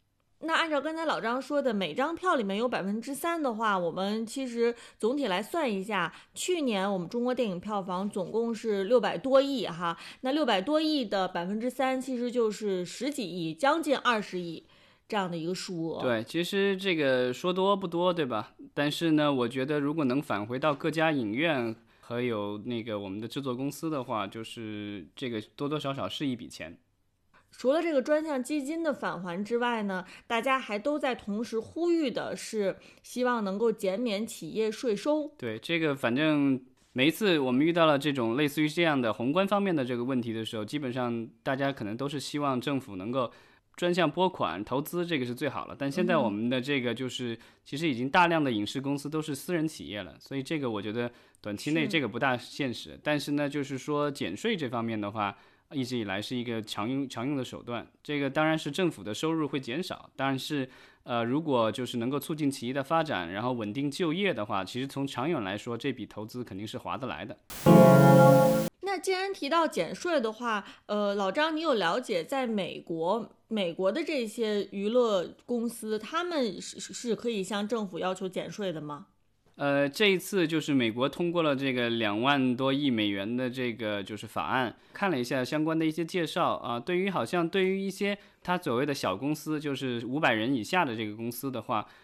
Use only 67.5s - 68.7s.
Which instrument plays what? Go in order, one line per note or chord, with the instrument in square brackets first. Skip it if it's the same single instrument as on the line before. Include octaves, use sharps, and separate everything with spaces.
[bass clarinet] C#3 [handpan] E3 E4 [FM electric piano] F#3 A3 C5 [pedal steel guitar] C#4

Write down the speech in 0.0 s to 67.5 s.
那按照刚才老张说的，每张票里面有百分之三的话，我们其实总体来算一下，去年我们中国电影票房总共是六百多亿哈，那六百多亿的百分之三，其实就是十几亿，将近二十亿这样的一个数额。对，其实这个说多不多，对吧？但是呢，我觉得如果能返回到各家影院和有那个我们的制作公司的话，就是这个多多少少是一笔钱。除了这个专项基金的返还之外呢，大家还都在同时呼吁的是，希望能够减免企业税收。对这个，反正每一次我们遇到了这种类似于这样的宏观方面的这个问题的时候，基本上大家可能都是希望政府能够专项拨款投资，这个是最好了。但现在我们的这个就是，其实已经大量的影视公司都是私人企业了，所以这个我觉得短期内这个不大现实。但是呢，就是说减税这方面的话。一直以来是一个常用常用的手段，这个当然是政府的收入会减少，但是，呃，如果就是能够促进企业的发展，然后稳定就业的话，其实从长远来说，这笔投资肯定是划得来的。